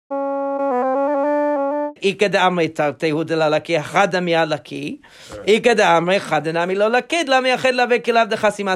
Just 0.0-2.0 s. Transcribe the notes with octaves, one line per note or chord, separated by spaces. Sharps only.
C#4
C#4
B3
C4
C#4
D4
C#4
D4
C#4
D4